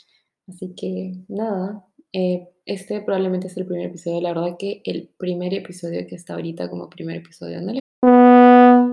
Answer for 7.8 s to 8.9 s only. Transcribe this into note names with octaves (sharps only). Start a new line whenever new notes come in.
B3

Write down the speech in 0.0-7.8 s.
Así que nada, eh, este probablemente es el primer episodio. La verdad que el primer episodio que está ahorita como primer episodio no lo he